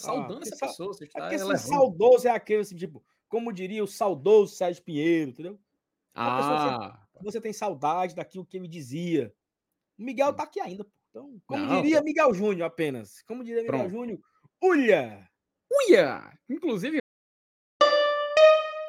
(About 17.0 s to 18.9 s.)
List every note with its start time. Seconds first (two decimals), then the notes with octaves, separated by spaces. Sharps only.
17.81 D5
18.37 D#5